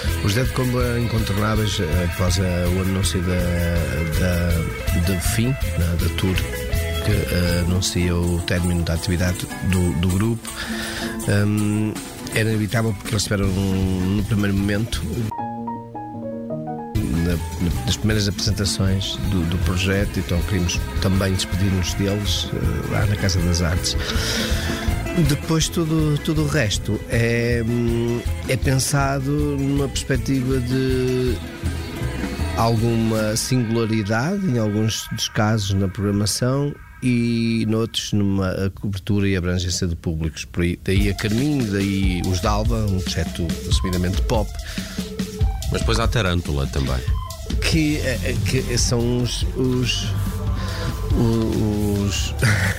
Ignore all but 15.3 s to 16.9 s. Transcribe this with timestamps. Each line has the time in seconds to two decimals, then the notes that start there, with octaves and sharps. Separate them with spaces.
15.31 A#5
15.38 A#2 G#5
15.57 A#3
15.67 A#5
15.75 A#2
15.94 D#4 G#5
16.14 A#2
16.22 C#5
16.32 A#3
16.50 D#3 D#5
16.67 A#3 F#5
16.78 G#5